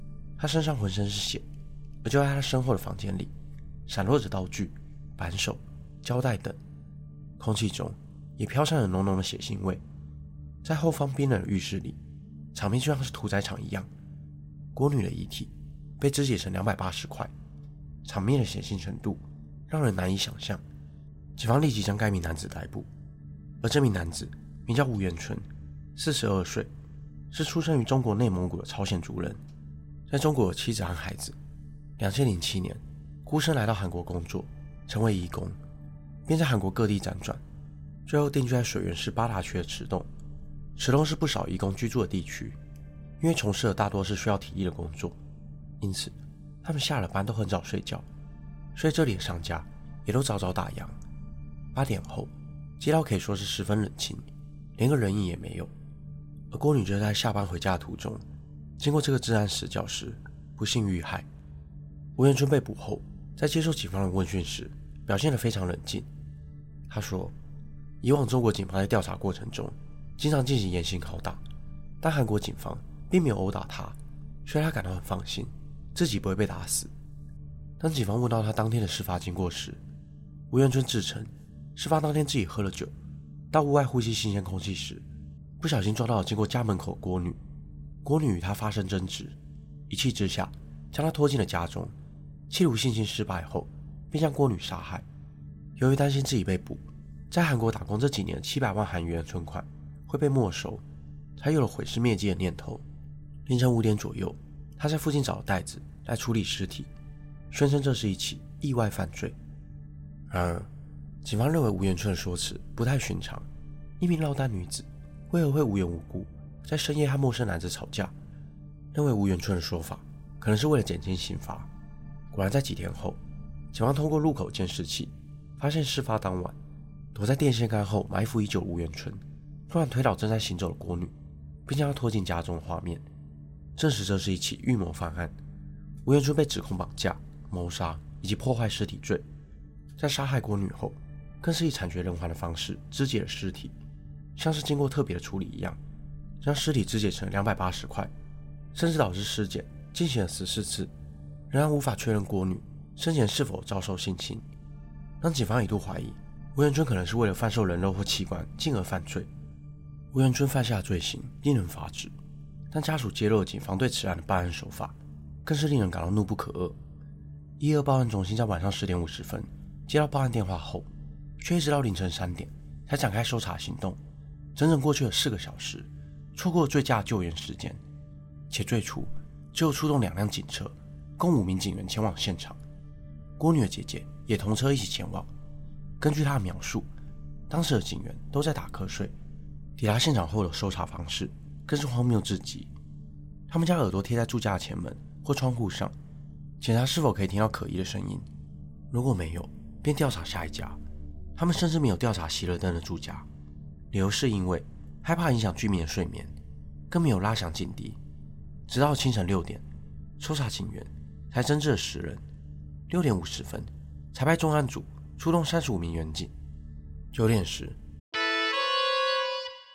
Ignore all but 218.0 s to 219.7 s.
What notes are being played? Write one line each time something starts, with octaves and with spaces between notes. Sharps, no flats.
E4 A4 B4
C5 C#5